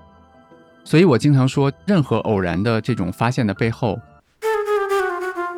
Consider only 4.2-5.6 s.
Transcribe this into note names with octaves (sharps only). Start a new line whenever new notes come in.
A4
G#4
G#4
G4
G4
F#4
F4
F#4
F4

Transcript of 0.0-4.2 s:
所以我经常说，任何偶然的这种发现的背后，